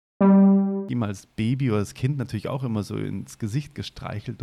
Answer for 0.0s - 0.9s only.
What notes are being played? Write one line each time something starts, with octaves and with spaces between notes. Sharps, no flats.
G3